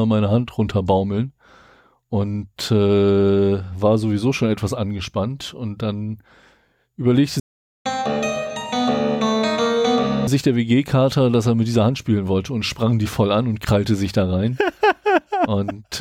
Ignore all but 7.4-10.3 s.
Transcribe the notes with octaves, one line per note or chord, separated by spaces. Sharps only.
C4
D2
D#5
A#5
B3
D2
A3
D#4
A#3
B3
C#2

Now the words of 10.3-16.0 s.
sich der WG-Kater, dass er mit dieser Hand spielen wollte und sprang die voll an und krallte sich da rein. und